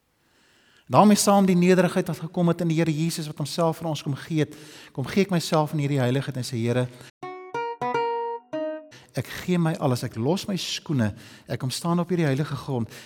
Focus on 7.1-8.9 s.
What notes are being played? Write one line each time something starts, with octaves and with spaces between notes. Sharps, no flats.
F#4
A#4
B3
A#4
D#4